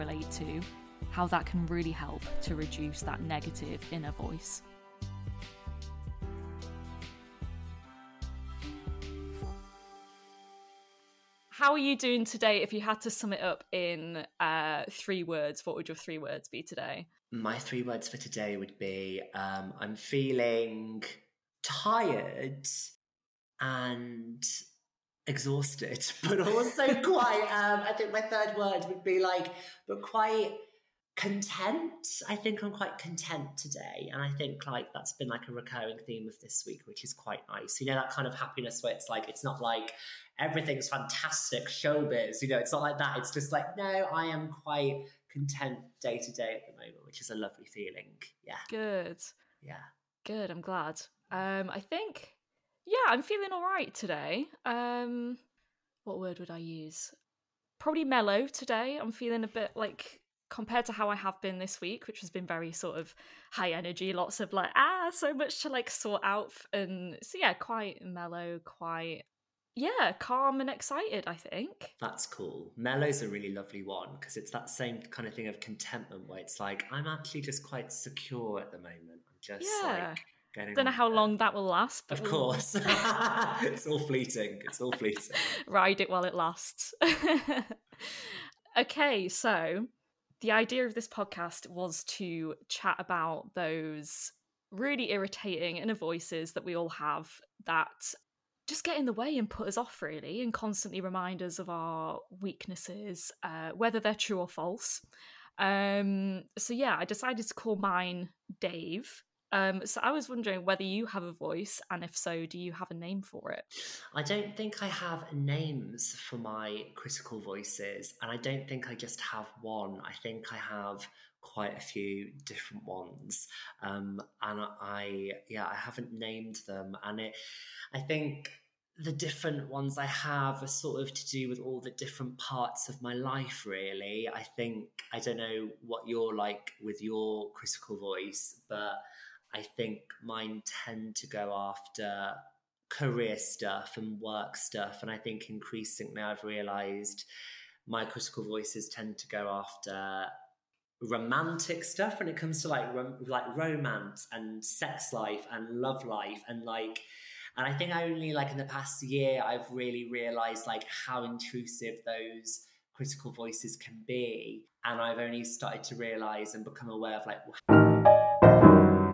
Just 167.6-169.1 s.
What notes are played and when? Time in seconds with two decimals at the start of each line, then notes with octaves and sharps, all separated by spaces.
167.69 A1 D#3 F6
168.05 D5 D#5 G#5
168.42 A#1 D#2 C5 D#5
168.61 F#2 D#3 E3 F#3 G3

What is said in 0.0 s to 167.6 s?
relate to, how that can really help to reduce that negative inner voice. How are you doing today? If you had to sum it up in uh, three words, what would your three words be today? My three words for today would be um, I'm feeling tired and exhausted, but also quite, um, I think my third word would be like, but quite content. I think I'm quite content today. And I think like that's been like a recurring theme of this week, which is quite nice. You know, that kind of happiness where it's like, it's not like everything's fantastic showbiz, you know, it's not like that. It's just like, no, I am quite content day to day at the moment, which is a lovely feeling. Yeah. Good. Yeah. Good. I'm glad. Um, I think, yeah, I'm feeling all right today. Um, what word would I use? Probably mellow today. I'm feeling a bit like compared to how I have been this week, which has been very sort of high energy, lots of like, ah, so much to like sort out. And so, yeah, quite mellow, quite, yeah, calm and excited, I think. That's cool. Mellow's a really lovely one because it's that same kind of thing of contentment where it's like, I'm actually just quite secure at the moment. I'm just Yeah. like getting Don't know how long that will last. but Of we'll course. it's all fleeting. It's all fleeting. ride it while it lasts. okay, so the idea of this podcast was to chat about those really irritating inner voices that we all have that just get in the way and put us off, really, and constantly remind us of our weaknesses, uh, whether they're true or false. Um, so, yeah, I decided to call mine Dave. Um, so, I was wondering whether you have a voice, and if so, do you have a name for it? I don't think I have names for my critical voices, and I don't think I just have one. I think I have quite a few different ones, um, and I yeah I haven't named them, and it I think the different ones I have are sort of to do with all the different parts of my life. Really, I think I don't know what you're like with your critical voice, but I think mine tend to go after career stuff and work stuff. And I think increasingly I've realized my critical voices tend to go after romantic stuff when it comes to like rom- like romance and sex life and love life and like and I think only like in the past year I've really realized like how intrusive those critical voices can be. And I've only started to realize and become aware of like